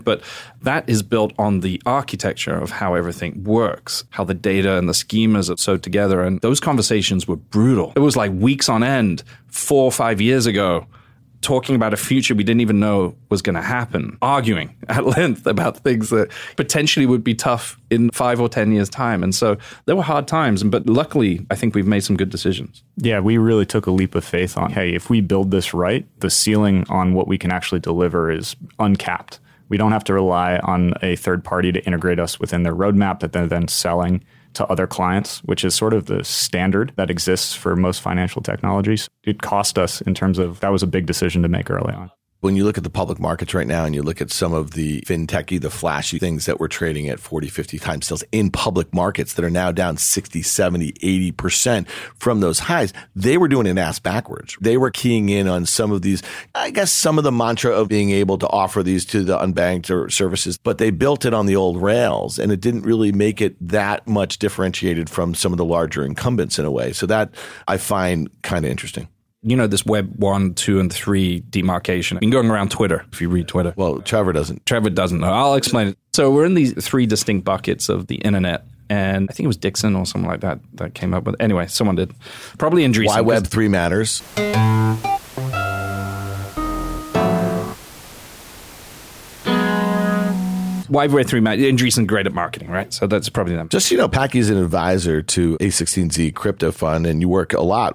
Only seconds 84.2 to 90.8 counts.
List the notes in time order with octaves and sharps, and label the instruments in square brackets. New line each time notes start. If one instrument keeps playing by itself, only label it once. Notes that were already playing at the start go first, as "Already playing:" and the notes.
[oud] G#3
A2
G4
[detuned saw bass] C3
[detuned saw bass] G2 [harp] E5 F5
[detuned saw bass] E1 [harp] D#4
[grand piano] G#1 A2 F#3 [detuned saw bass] F3 [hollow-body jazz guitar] A3 [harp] B5
[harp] F#3 B3 [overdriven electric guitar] G#3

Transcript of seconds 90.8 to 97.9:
Why Web three matters? Andreessen great at marketing, right? So that's probably them. Just you know, Packy's an advisor to A16Z Crypto Fund, and you work a lot